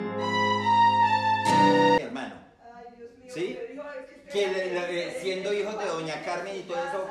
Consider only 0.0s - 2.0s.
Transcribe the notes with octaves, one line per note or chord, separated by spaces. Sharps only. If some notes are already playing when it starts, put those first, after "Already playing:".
Already playing: G#2 F3 G#3 C4
B5
A#5
A5
C3 E3 G3 B3 D4 A#5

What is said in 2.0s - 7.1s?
hermano. Ay, Dios mío. ¿Sí? usted dijo, es que le- le- siendo hijos de doña Carmen y todo eso,